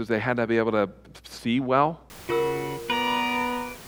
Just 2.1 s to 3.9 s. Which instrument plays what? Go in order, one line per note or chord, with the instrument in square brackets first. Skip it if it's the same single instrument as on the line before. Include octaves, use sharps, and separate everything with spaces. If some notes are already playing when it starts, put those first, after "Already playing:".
[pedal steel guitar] C#3 F#4 [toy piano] F4 A#4 E6
[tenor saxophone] B3 [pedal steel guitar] B4 D5 [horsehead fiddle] A#5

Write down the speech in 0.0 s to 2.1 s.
is they had to be able to see well